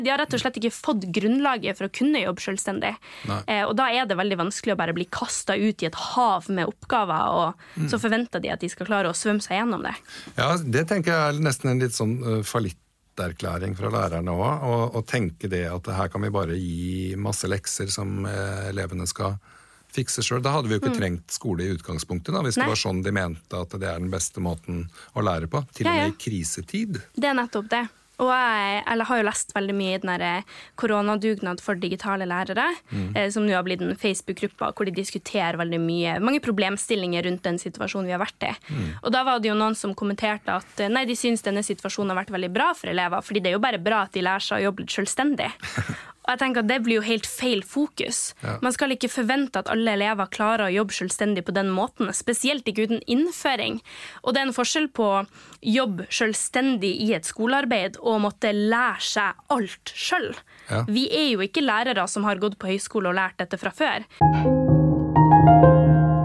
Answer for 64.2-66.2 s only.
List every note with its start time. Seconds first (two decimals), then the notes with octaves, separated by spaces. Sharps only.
64.21 D#2 G#5
64.45 C4
64.68 D#2
64.92 D#3
65.16 D#3 A#5
65.31 G#5
65.40 D#2
65.47 F5
65.63 D#2 C5
65.86 D#3